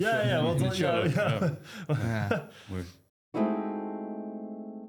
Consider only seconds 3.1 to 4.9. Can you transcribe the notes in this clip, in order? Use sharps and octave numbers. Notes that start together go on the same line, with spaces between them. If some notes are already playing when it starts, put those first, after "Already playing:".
G#3 A3 C4 D#4 E4 F#4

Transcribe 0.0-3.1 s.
Ja, ja, want dan, de ja, show. ja. Ja.